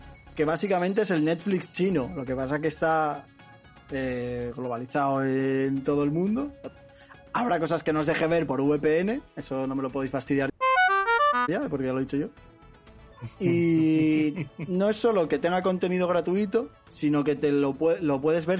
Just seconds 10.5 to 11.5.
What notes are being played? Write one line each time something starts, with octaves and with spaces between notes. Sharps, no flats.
C5
F#5
G4
A#4
D5
B3